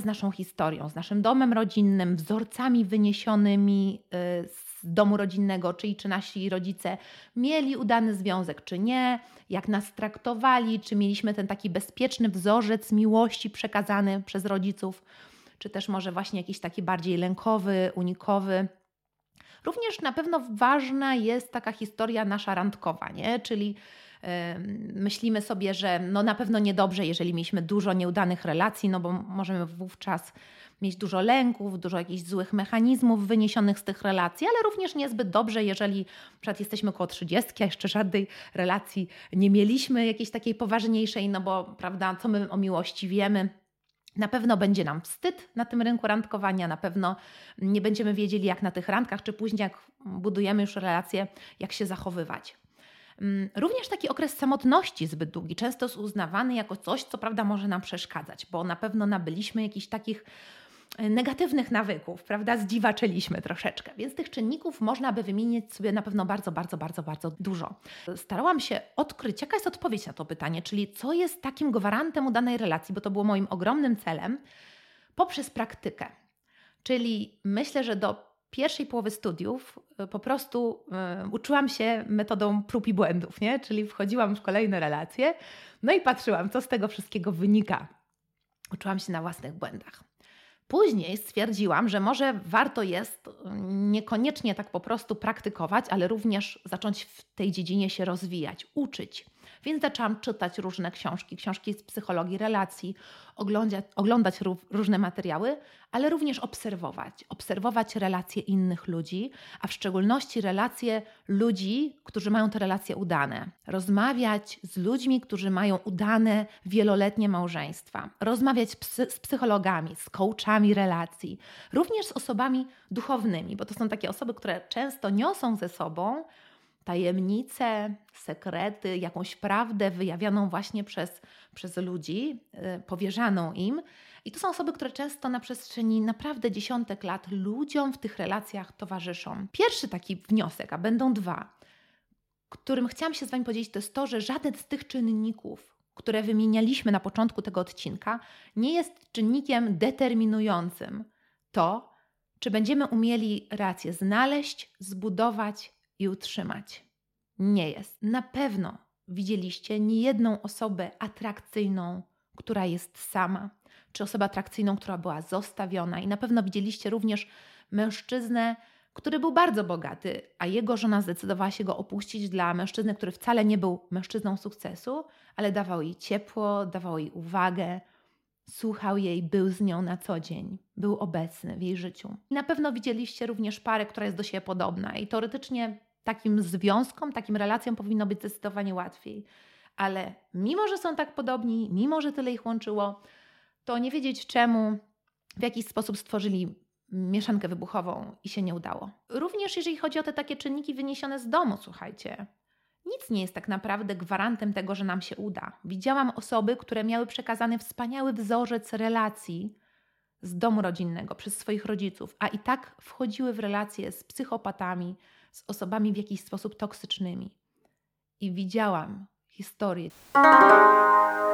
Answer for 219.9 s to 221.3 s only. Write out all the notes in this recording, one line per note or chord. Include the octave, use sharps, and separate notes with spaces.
C#4
D#4
C4
G3
G#3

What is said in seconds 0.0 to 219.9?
z naszą historią, z naszym domem rodzinnym, wzorcami wyniesionymi y, z domu rodzinnego, czyli czy nasi rodzice mieli udany związek, czy nie, jak nas traktowali, czy mieliśmy ten taki bezpieczny wzorzec miłości przekazany przez rodziców, czy też może właśnie jakiś taki bardziej lękowy, unikowy. Również na pewno ważna jest taka historia nasza randkowa, nie? czyli myślimy sobie, że no na pewno niedobrze, jeżeli mieliśmy dużo nieudanych relacji, no bo możemy wówczas mieć dużo lęków, dużo jakichś złych mechanizmów wyniesionych z tych relacji, ale również niezbyt dobrze, jeżeli przykład jesteśmy około 30, a jeszcze żadnej relacji nie mieliśmy, jakiejś takiej poważniejszej, no bo prawda, co my o miłości wiemy, na pewno będzie nam wstyd na tym rynku randkowania, na pewno nie będziemy wiedzieli, jak na tych randkach, czy później, jak budujemy już relacje, jak się zachowywać. Mm, również taki okres samotności zbyt długi często jest uznawany jako coś, co prawda może nam przeszkadzać, bo na pewno nabyliśmy jakichś takich negatywnych nawyków, prawda? Zdziwaczyliśmy troszeczkę, więc tych czynników można by wymienić sobie na pewno bardzo, bardzo, bardzo, bardzo dużo. Starałam się odkryć, jaka jest odpowiedź na to pytanie, czyli co jest takim gwarantem udanej relacji, bo to było moim ogromnym celem, poprzez praktykę. Czyli myślę, że do pierwszej połowy studiów y, po prostu y, uczyłam się metodą prób i błędów, nie? czyli wchodziłam w kolejne relacje, no i patrzyłam, co z tego wszystkiego wynika. Uczyłam się na własnych błędach. Później stwierdziłam, że może warto jest y, niekoniecznie tak po prostu praktykować, ale również zacząć w tej dziedzinie się rozwijać, uczyć. Więc zaczęłam czytać różne książki, książki z psychologii relacji, oglądać, oglądać różne materiały, ale również obserwować. Obserwować relacje innych ludzi, a w szczególności relacje ludzi, którzy mają te relacje udane. Rozmawiać z ludźmi, którzy mają udane wieloletnie małżeństwa. Rozmawiać z psychologami, z coachami relacji, również z osobami duchownymi, bo to są takie osoby, które często niosą ze sobą tajemnice, sekrety, jakąś prawdę wyjawianą właśnie przez, przez ludzi, yy, powierzaną im. I to są osoby, które często na przestrzeni naprawdę dziesiątek lat ludziom w tych relacjach towarzyszą. Pierwszy taki wniosek, a będą dwa, którym chciałam się z Wami podzielić, to jest to, że żaden z tych czynników, które wymienialiśmy na początku tego odcinka, nie jest czynnikiem determinującym to, czy będziemy umieli relację znaleźć, zbudować i utrzymać. Nie jest. Na pewno widzieliście niejedną osobę atrakcyjną, która jest sama, czy osobę atrakcyjną, która była zostawiona, i na pewno widzieliście również mężczyznę, który był bardzo bogaty, a jego żona zdecydowała się go opuścić dla mężczyzny, który wcale nie był mężczyzną sukcesu, ale dawał jej ciepło, dawał jej uwagę, słuchał jej, był z nią na co dzień, był obecny w jej życiu. I na pewno widzieliście również parę, która jest do siebie podobna i teoretycznie takim związkom, takim relacjom powinno być zdecydowanie łatwiej. Ale mimo, że są tak podobni, mimo, że tyle ich łączyło, to nie wiedzieć czemu, w jakiś sposób stworzyli mieszankę wybuchową i się nie udało. Również jeżeli chodzi o te takie czynniki wyniesione z domu, słuchajcie. Nic nie jest tak naprawdę gwarantem tego, że nam się uda. Widziałam osoby, które miały przekazany wspaniały wzorzec relacji z domu rodzinnego przez swoich rodziców, a i tak wchodziły w relacje z psychopatami, z osobami w jakiś sposób toksycznymi. I widziałam historię